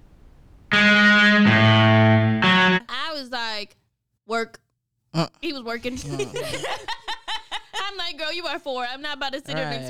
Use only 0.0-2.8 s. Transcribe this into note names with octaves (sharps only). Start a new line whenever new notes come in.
G#3
A2
F#3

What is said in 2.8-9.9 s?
it. I was like, work. Uh. he was working. I'm like, girl, you are four. I'm not about to sit here and Right.